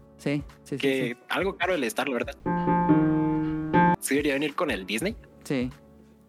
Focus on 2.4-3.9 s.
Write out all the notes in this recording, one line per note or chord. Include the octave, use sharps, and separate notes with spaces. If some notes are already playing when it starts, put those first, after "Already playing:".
F3
F3
D#3
F3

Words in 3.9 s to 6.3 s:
Sí debería venir con el Disney, sí.